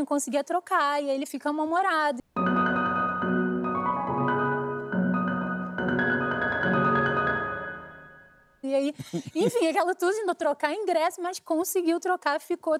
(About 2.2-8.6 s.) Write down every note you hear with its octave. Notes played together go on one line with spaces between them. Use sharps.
F#2 F#3 B3 D#6
F#6
D#6
F#6
D#6
F#6
D#6
F#2 F#3 B3 F#6
D#6
C#6
B5
G#5
C#2 C#3 G#3 B3 B5
D#6
F#6
D#6
F#1 F#2 F#3 B3 F#6
D#6
F#6
D#6
D#2 C#3 F#3 B3 F#6
F#6
G#6
F#6
D#6
F#6
G#6
G#6
D#2 C#3 F#3 F#6
D#6
D#6
G#6
F#6
D#6
G#6